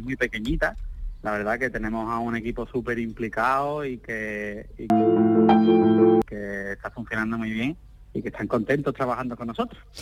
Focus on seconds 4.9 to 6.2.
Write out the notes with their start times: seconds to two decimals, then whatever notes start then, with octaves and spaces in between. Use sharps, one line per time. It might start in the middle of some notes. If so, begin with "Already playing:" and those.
Already playing: A2 F5
4.99 F3 A3
5.16 A2
5.32 F3 A3
5.48 A2 G5
5.65 F3 A3
5.81 A2
5.98 F3 A3